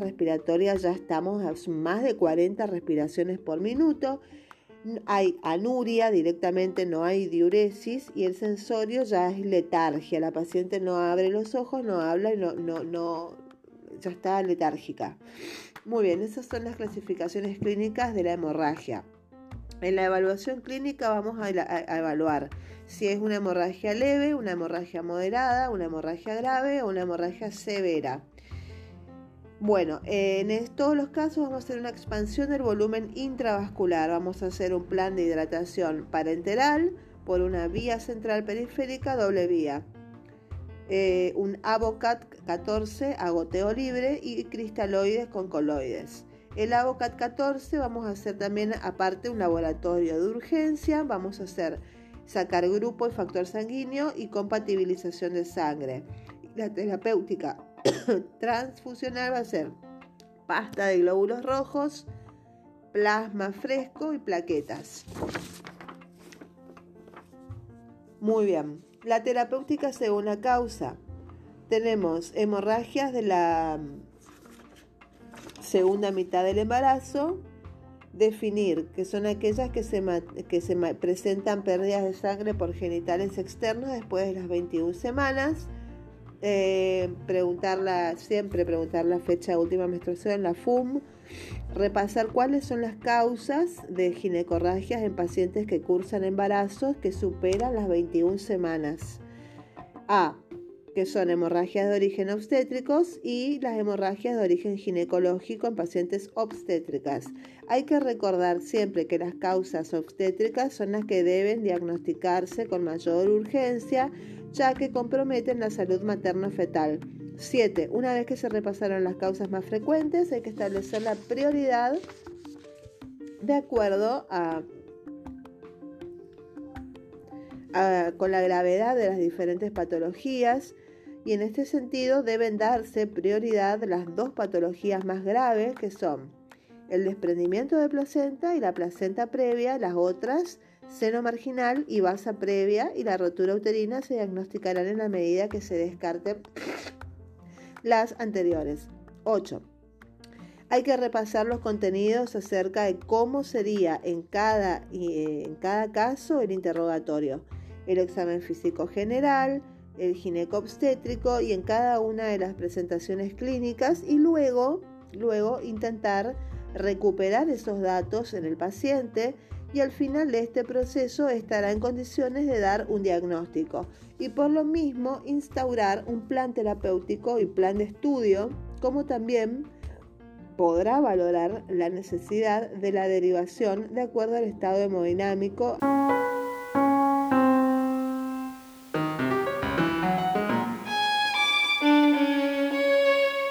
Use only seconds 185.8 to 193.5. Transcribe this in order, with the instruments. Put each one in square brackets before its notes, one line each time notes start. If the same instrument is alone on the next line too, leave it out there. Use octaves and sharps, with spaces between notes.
[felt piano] C#4
B4
C#4
C4
[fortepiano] D#3
C3
G4
C#5
C#2
E3
F#3
F#5
G#3
A#2
[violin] G#5
D6
D4
C#4
C#5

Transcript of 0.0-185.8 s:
respiratoria ya estamos a más de 40 respiraciones por minuto, hay anuria directamente, no hay diuresis y el sensorio ya es letargia, la paciente no abre los ojos, no habla y no, no, no, ya está letárgica. Muy bien, esas son las clasificaciones clínicas de la hemorragia. En la evaluación clínica vamos a, evaluar si es una hemorragia leve, una hemorragia moderada, una hemorragia grave o una hemorragia severa. Bueno, en todos los casos vamos a hacer una expansión del volumen intravascular. Vamos a hacer un plan de hidratación parenteral por una vía central periférica doble vía. Eh, un Avocat 14 a goteo libre y cristaloides con coloides. El AVOCAT 14 vamos a hacer también aparte un laboratorio de urgencia, vamos a hacer sacar grupo y factor sanguíneo y compatibilización de sangre. La terapéutica transfusional va a ser pasta de glóbulos rojos, plasma fresco y plaquetas. Muy bien, la terapéutica según la causa. Tenemos hemorragias de la segunda mitad del embarazo, definir que son aquellas que se, que se presentan pérdidas de sangre por genitales externos después de las 21 semanas. Eh, preguntarla, siempre preguntar la fecha de última menstruación, la FUM, repasar cuáles son las causas de ginecorragias en pacientes que cursan embarazos que superan las 21 semanas. A que son hemorragias de origen obstétricos y las hemorragias de origen ginecológico en pacientes obstétricas. Hay que recordar siempre que las causas obstétricas son las que deben diagnosticarse con mayor urgencia, ya que comprometen la salud materno-fetal. 7. Una vez que se repasaron las causas más frecuentes, hay que establecer la prioridad de acuerdo a con la gravedad de las diferentes patologías y en este sentido deben darse prioridad las dos patologías más graves que son el desprendimiento de placenta y la placenta previa, las otras seno marginal y basa previa y la rotura uterina se diagnosticarán en la medida que se descarten las anteriores. 8. Hay que repasar los contenidos acerca de cómo sería en cada, eh, en cada caso el interrogatorio, el examen físico general, el ginecobstétrico y en cada una de las presentaciones clínicas y luego, luego intentar recuperar esos datos en el paciente y al final de este proceso estará en condiciones de dar un diagnóstico y por lo mismo instaurar un plan terapéutico y plan de estudio, como también podrá valorar la necesidad de la derivación de acuerdo al estado hemodinámico